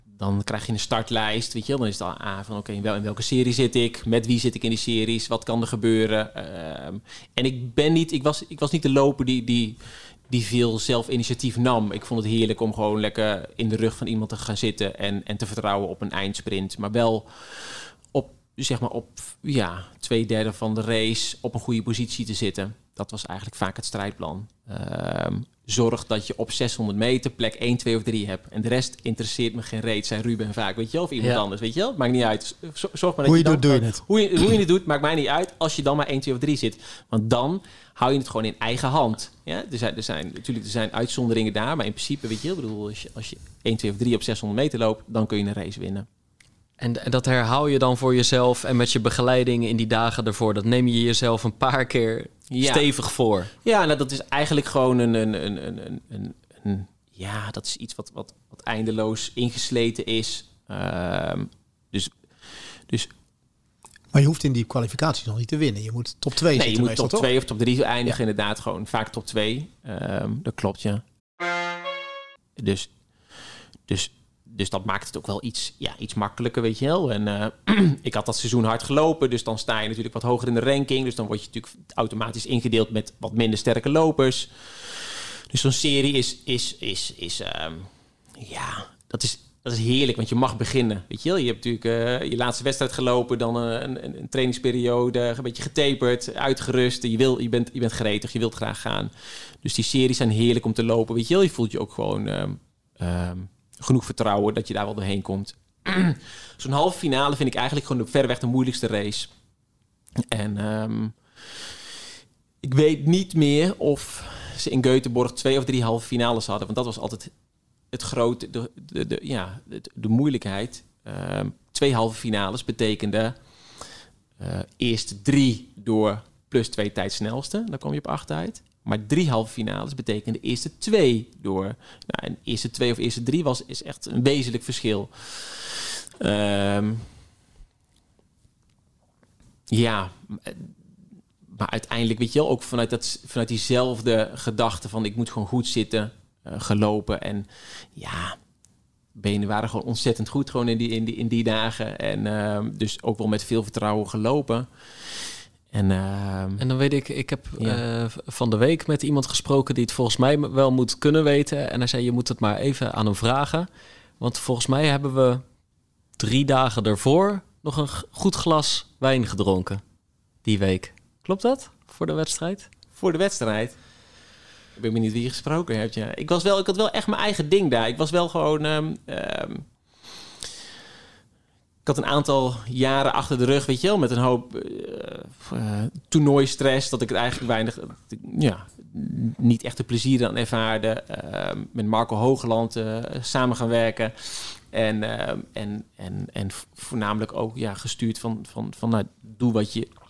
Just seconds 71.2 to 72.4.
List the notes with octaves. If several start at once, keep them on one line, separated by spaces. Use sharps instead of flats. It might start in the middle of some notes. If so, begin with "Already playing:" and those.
F3
C#5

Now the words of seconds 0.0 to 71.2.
dan krijg je een startlijst, weet je. Dan is het al aan van, oké, wel, in welke serie zit ik? Met wie zit ik in die series? Wat kan er gebeuren? Ehm, en ik ben niet, ik was, ik was niet de loper die, die, die veel zelf initiatief nam. Ik vond het heerlijk om gewoon lekker in de rug van iemand te gaan zitten en, en te vertrouwen op een eindsprint. Maar wel op, zeg maar, op ja, twee derde van de race op een goede positie te zitten. Dat was eigenlijk vaak het strijdplan. Ehm, zorg dat je op 600 meter plek 1, 2 of 3 hebt. En de rest interesseert me geen reet, zei Ruben vaak. Weet je wel? Of iemand Ja. anders, weet je wel? Maakt niet uit. Zorg maar dat Hoe je dan, doet, doe je het. Hoe je, hoe je het doet, maakt mij niet uit. Als je dan maar 1, 2 of 3 zit. Want dan hou je het gewoon in eigen hand. Ja? Er, zijn, er zijn natuurlijk er zijn uitzonderingen daar. Maar in principe, weet je wel, bedoel, als je, als je 1, 2 of 3 op 600 meter loopt, dan kun je een race winnen. En, en dat herhaal je dan voor jezelf en met je begeleiding in die dagen ervoor. Dat neem je jezelf een paar keer Ja. stevig voor. Ja, nou, dat is eigenlijk gewoon een, een, een, een, een, een, een- ja, dat is iets wat, wat, wat eindeloos ingesleten is. Ehm, dus, dus Maar je hoeft in die kwalificaties nog niet te winnen. Je moet top 2 nee, je moet top toch? 2 of top 3 eindigen, inderdaad. Gewoon vaak top 2. dat klopt, ja.